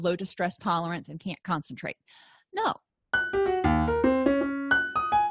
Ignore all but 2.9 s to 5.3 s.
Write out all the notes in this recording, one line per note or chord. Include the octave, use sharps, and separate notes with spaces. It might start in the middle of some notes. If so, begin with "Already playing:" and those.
F#6
G4
F#4
D#2
A#4
C4
C#4
C#4
F#6
D#6
G#5